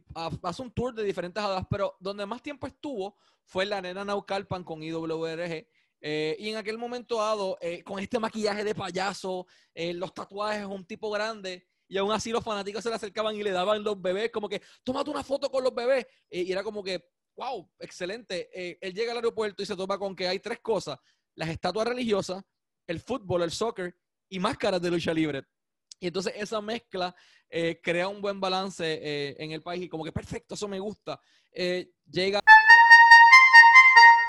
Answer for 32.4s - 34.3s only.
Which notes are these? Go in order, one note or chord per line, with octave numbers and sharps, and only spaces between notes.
A5
A#5
A#5
A#5
C6
A#5
C6
A#5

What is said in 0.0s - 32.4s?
hace un tour de diferentes hadas, pero donde más tiempo estuvo fue la arena Naucalpan con IWRG. Eh, y en aquel momento dado, eh, con este maquillaje de payaso, eh, los tatuajes, un tipo grande, y aún así los fanáticos se le acercaban y le daban los bebés, como que, tómate una foto con los bebés. y era como que, wow, excelente. Eh, él llega al aeropuerto y se topa con que hay tres cosas, las estatuas religiosas, el fútbol, el soccer y máscaras de lucha libre. Y entonces esa mezcla eh, crea un buen balance eh, en el país y como que perfecto, eso me gusta. llega